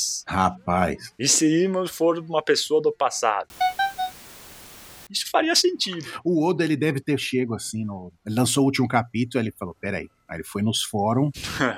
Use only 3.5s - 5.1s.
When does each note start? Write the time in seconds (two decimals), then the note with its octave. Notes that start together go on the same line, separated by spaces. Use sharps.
3.61 F#5
3.79 G5
3.99 F#5